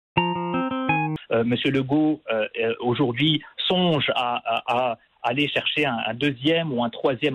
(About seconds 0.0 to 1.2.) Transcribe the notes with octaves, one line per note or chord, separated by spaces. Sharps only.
F3 A#5
F3
C4
C4
D#3 G#5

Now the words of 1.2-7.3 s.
Euh, Monsieur Legault euh, euh, aujourd'hui songe à, aller chercher un, deuxième ou un troisième